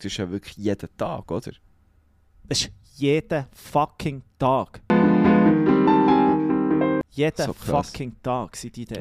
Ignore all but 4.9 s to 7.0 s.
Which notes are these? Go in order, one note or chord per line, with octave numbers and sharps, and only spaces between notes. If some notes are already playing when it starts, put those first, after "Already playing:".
Already playing: F3 G#3 B3 A5
D3
F3 G#3 B3
D#3
G3 C4
D#3 A5
G3 C4 G#5
D#3
G3 C4
D#3
C5